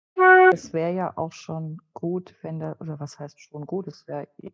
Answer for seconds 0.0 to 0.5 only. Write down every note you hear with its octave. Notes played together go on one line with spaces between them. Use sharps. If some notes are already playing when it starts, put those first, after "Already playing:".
F#4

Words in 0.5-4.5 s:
Es wäre ja auch schon gut, wenn der, oder was heißt schon gut, es wäre